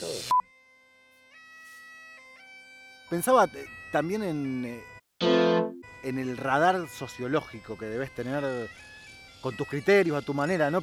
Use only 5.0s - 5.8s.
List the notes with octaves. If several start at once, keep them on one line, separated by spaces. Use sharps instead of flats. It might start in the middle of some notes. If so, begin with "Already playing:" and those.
F3 A3 C4 F4 B4